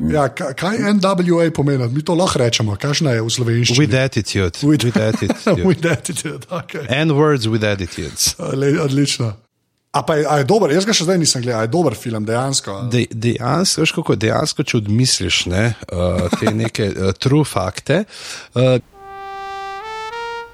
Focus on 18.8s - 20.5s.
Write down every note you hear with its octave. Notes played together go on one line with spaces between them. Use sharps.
G4
A4
A#4